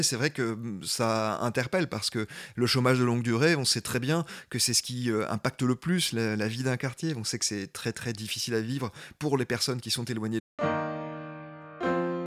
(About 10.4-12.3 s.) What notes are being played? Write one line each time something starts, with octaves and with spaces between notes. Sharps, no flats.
D#3 A#3 D4
F3 C4 F4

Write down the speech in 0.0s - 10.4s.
C'est vrai que ça interpelle parce que le chômage de longue durée, on sait très bien que c'est ce qui impacte le plus la, vie d'un quartier. On sait que c'est très très difficile à vivre pour les personnes qui sont éloignées